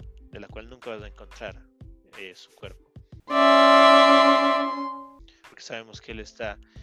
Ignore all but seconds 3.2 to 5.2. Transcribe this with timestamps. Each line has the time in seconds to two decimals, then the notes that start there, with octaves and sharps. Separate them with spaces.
3.33 C#4 D5 E5 C6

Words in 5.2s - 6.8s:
porque sabemos que Él está